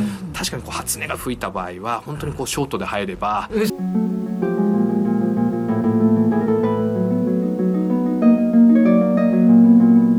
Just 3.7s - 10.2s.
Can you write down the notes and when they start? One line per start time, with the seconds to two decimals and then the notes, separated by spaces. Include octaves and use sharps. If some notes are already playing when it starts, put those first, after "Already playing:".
Already playing: C#4 F#4
3.78 F#3
3.94 A3
4.10 A3
4.26 F#3
4.41 F3 G4
4.57 G#3
4.74 A#2
4.89 G#3
5.05 A#2
5.21 F3
5.37 A#2
5.52 A#2
5.68 A2
5.84 A2
6.00 A3
6.16 E3
6.31 A2 G#4
6.41 A#4
6.47 A2 A4
6.63 A2 B4
6.79 A3
6.95 F#3
7.11 B3
7.27 F#3
7.42 D#4
7.59 F#3
7.74 D#4
7.90 B3
8.06 D#4
8.21 A#3 D#5
8.37 A#3
8.53 A#3
8.69 D#4
8.75 C#5
8.85 F#3 D5
9.01 A#3
9.17 A#3 D#5
9.32 F#3
9.48 A#2
9.64 B3
9.80 A#2
9.95 B3